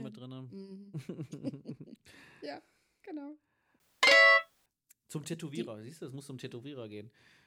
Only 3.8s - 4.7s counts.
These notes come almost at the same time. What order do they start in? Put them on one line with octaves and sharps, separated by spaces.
C6 C#5 E5